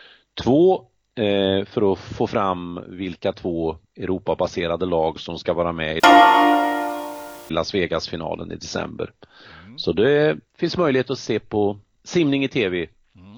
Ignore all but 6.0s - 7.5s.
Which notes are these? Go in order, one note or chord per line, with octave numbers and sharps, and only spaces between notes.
D4 F4 F#4 A#4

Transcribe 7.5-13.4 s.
Las Vegas-finalen i december. Mm. Så det finns möjlighet att se på simning i tv mm.